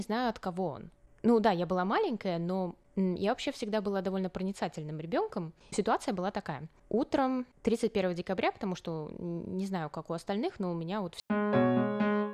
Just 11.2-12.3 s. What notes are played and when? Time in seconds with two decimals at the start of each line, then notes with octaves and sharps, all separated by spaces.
11.30 G#3
11.53 B2 C#5
11.76 G#3
12.00 G#3